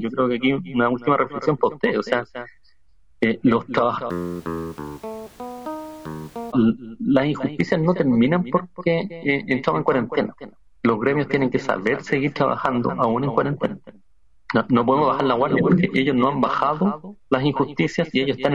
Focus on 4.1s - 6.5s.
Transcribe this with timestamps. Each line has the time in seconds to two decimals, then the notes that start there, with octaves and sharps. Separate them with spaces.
4.11 F2
4.46 E2
4.78 D2
5.03 A3
5.40 B3
5.66 D#4
6.05 D#2
6.36 A#3